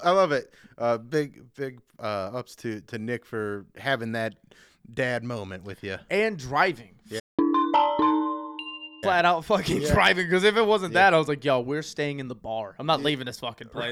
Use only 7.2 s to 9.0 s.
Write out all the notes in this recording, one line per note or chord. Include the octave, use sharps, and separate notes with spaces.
D4 E4
C6
D5 A5 A#5
D#4 C6
F7